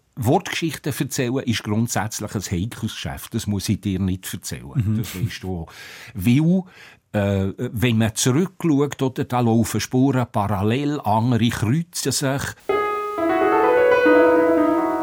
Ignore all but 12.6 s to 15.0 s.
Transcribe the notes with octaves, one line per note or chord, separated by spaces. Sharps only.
G#4
E4
F#4
G#4
A4
B4
C#5
B4
D#4
E4
E4
D#4
E4
D#4
E4
F#4